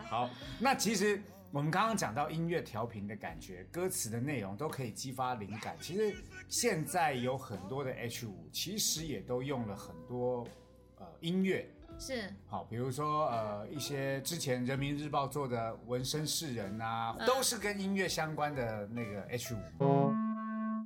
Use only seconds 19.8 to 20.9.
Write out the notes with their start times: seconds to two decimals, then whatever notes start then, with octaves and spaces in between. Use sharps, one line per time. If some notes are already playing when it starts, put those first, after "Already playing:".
Already playing: C#3 E3
19.98 A3
20.34 A3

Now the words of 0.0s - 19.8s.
哦好，那其实我们刚刚讲到音乐调频的感觉，歌词的内容都可以激发灵感。其实 现在有很多的 H 五，其实也都用了很多 呃音乐。是，好，比如说呃一些之前人民日报做的纹身世人啊，嗯都是跟音乐相关的那个 H 五嘛。